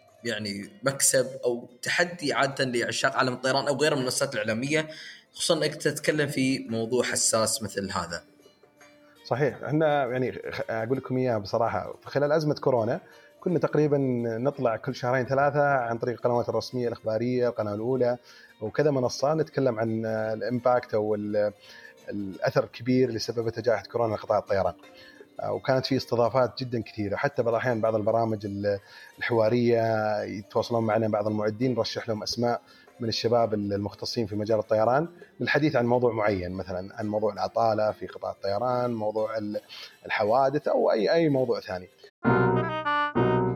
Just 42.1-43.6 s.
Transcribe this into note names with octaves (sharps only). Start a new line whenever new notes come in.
C2 B2 F#3 F4
D#4
E4
D#4
D4
C2 B2 F#3 D#4